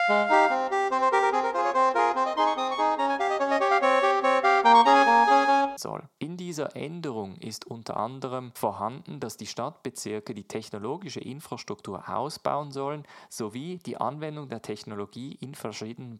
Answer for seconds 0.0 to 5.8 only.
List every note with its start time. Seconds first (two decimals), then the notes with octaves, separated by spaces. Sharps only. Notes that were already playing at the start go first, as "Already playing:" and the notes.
Already playing: F5
0.09 G#3
0.30 D#4 G4
0.50 C4
0.71 G4
0.91 C4 C5
1.01 C5
1.12 G4 A#4
1.22 A#4
1.32 C4 G#4
1.44 A#4
1.54 F4 G#4 C5
1.65 C#5
1.74 C4 C5
1.95 F4 G#4 A#4
2.15 C4 C5
2.26 D#5
2.37 D#4 G#4 C6
2.47 C#6
2.57 C4 D#6
2.71 C#6
2.78 D#4 G#4
2.98 C#4 A#5
3.09 G#5
3.19 G4 F5
3.30 D#5
3.40 C#4 C#5
3.51 D#5
3.60 G4 C#5
3.71 F5
3.82 C4 C#5
4.03 G4
4.23 C4 C#5
4.44 G4 F5
4.64 A#3 G5
4.74 C#6
4.85 C#4 G#4 A#5
4.95 G#5
5.06 A#3
5.27 C#4 G#4
5.48 C#4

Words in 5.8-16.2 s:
soll. In dieser Änderung ist unter anderem vorhanden, dass die Stadtbezirke die technologische Infrastruktur ausbauen sollen sowie die Anwendung der Technologie in verschiedenen